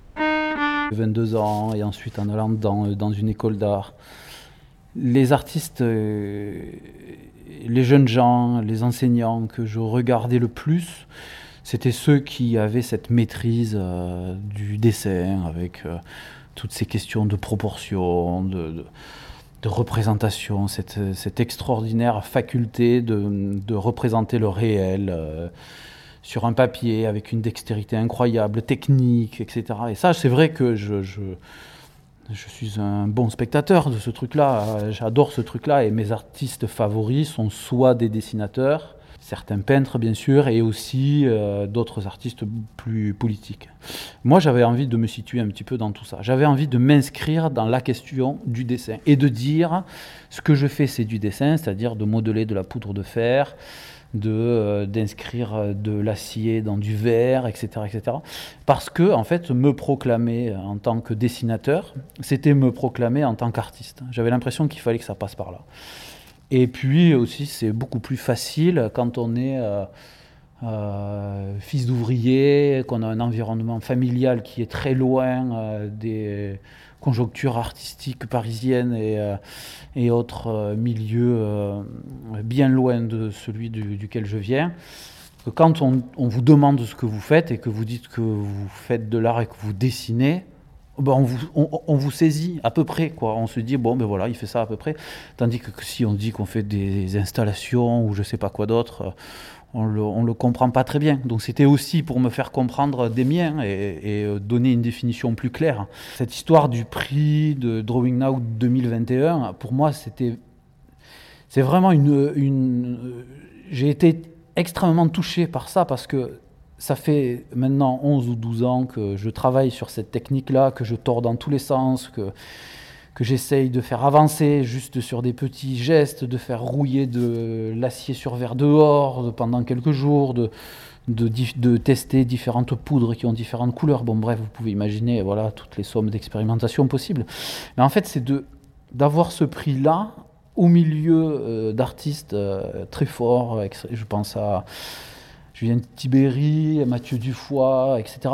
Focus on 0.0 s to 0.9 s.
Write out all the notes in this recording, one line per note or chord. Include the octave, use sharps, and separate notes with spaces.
D#4
D4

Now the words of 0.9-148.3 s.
22 ans et ensuite en allant dans une école d'art, les artistes, euh, les jeunes gens, les enseignants que je regardais le plus, c'était ceux qui avaient cette maîtrise euh, du dessin avec euh, toutes ces questions de proportion, de, représentation, cette, extraordinaire faculté de, représenter le réel sur un papier avec une dextérité incroyable, technique, etc. Et ça, c'est vrai que je je suis un bon spectateur de ce truc-là. J'adore ce truc-là et mes artistes favoris sont soit des dessinateurs, certains peintres bien sûr, et aussi euh, d'autres artistes plus politiques. Moi, j'avais envie de me situer un petit peu dans tout ça. J'avais envie de m'inscrire dans la question du dessin et de dire ce que je fais, c'est du dessin, c'est-à-dire de modeler de la poudre de fer, de euh, d'inscrire euh, de l'acier dans du verre, etc., etc. Parce que en fait, me proclamer en tant que dessinateur, c'était me proclamer en tant qu'artiste. J'avais l'impression qu'il fallait que ça passe par là. Et puis aussi, c'est beaucoup plus facile quand on est euh, fils d'ouvrier, qu'on a un environnement familial qui est très loin des conjoncture artistique parisienne et, euh, autres euh, milieux euh, bien loin de celui duquel je viens. quand on, vous demande ce que vous faites et que vous dites que vous faites de l'art et que vous dessinez, ben on, vous, saisit à peu près. Quoi. On se dit, bon, ben voilà, il fait ça à peu près. Tandis que, si on dit qu'on fait des installations ou je sais pas quoi d'autre, on le, le comprend pas très bien. Donc c'était aussi pour me faire comprendre des miens et, euh, donner une définition plus claire. Cette histoire du prix de Drawing Now 2021, pour moi, c'était, c'est vraiment une, une j'ai été extrêmement touché par ça parce que ça fait maintenant 11 ou 12 ans que je travaille sur cette technique-là, que je tords dans tous les sens, que que j'essaye de faire avancer juste sur des petits gestes, de faire rouiller de l'acier sur verre dehors pendant quelques jours, de, de, tester différentes poudres qui ont différentes couleurs. Bon, bref, vous pouvez imaginer voilà, toutes les sommes d'expérimentation possibles. Mais en fait, c'est d'avoir ce prix-là au milieu euh, d'artistes euh, très forts. Je pense à Julien Tibéry, Mathieu Dufoy, etc.